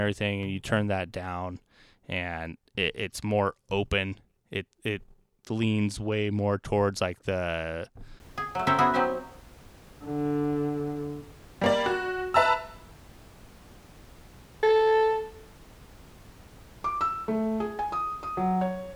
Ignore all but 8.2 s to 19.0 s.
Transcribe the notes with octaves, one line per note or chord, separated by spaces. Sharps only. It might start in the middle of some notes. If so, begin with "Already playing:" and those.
G#4
F#3 A3
C4 C#4 A4 A#4 C5 E5
B3 E4 F#4 G#4
F#3 C4 D#4 G4 E5
D3
G3 A#3 D5
F#4
B4 E5 A5 A#5 E6
A4
D6
E6
A3
G#4
G#5
D#6
D#6
F#3
C#5